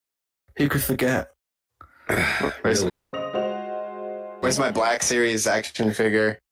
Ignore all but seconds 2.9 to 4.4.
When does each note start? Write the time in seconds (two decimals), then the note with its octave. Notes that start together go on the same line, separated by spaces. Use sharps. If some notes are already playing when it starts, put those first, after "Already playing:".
3.13 C#3 C5 D#5 D#6 A#6 F7
3.33 G#3 F4 F#4 C5 F7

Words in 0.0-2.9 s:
Who could forget? Where's, Really?